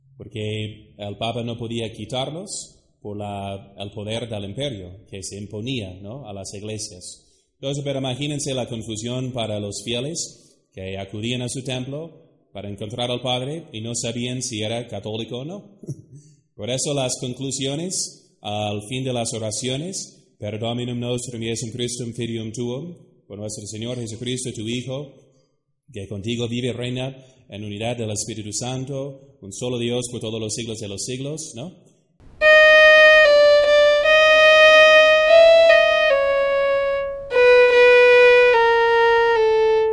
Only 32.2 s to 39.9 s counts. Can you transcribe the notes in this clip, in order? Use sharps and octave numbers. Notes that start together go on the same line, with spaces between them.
D#5
D5
D5
D#5
E5
D#5
C#5
B4
B4
A#4
A4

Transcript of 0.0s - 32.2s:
porque el Papa no podía quitarlos por la, el poder del imperio que se imponía ¿no? a las iglesias. Entonces, pero imagínense la confusión para los fieles que acudían a su templo para encontrar al Padre y no sabían si era católico o no. Por eso las conclusiones al fin de las oraciones, per Dominum nostrum Iesum Christum filium tuum, por nuestro Señor Jesucristo, tu Hijo, que contigo vive y reina en unidad del Espíritu Santo, un solo Dios por todos los siglos de los siglos, ¿no?